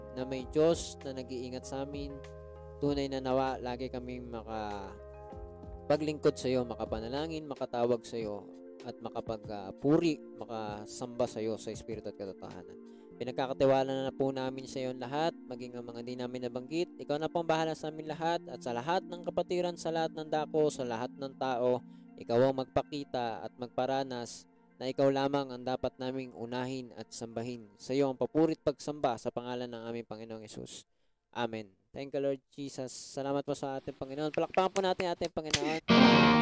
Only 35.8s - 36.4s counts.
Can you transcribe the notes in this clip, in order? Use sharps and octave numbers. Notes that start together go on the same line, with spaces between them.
F#3 A#3
C4
A#3
D#3